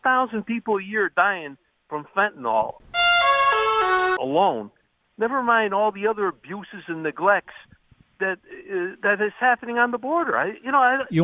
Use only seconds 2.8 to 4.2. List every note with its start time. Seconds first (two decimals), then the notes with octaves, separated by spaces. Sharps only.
2.95 F5
3.24 C#5
3.52 A4
3.81 F#4